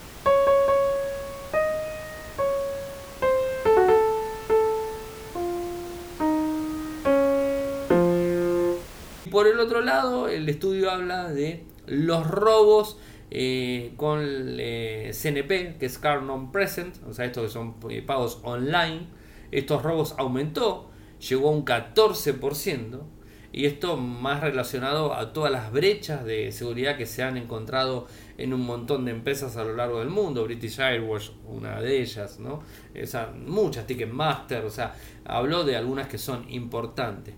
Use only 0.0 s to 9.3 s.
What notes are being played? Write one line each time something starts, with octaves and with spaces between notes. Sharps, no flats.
C#5
C#5
C#5
D#5
C#5
C5
A4
F#4
A4
A4
F4
D#4
C#4
F3